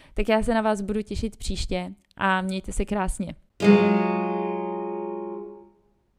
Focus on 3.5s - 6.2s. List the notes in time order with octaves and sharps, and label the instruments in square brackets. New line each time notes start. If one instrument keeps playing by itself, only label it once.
[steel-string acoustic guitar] F#3 G#3 F4